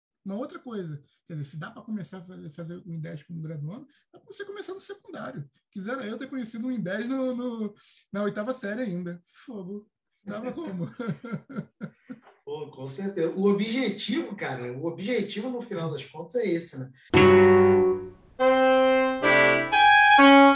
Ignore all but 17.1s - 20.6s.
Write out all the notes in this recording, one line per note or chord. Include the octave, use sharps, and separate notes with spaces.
G2 F#3 F#4
C4 C5
C3 A3 D4 E4 G4
G5 G#5
C#4